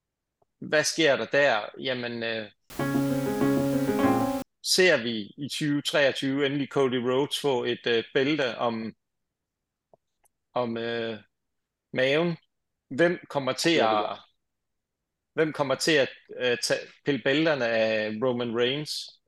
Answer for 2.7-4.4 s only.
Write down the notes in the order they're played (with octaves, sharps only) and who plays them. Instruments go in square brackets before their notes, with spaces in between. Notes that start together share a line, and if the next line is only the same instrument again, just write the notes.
[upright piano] C#3 [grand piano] C#4
[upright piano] C#3
C4
G#3
[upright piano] C#3 [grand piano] C#4
[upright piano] C#3
C4
G#3
[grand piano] C#4
[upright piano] A#2 [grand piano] C4
[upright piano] C#4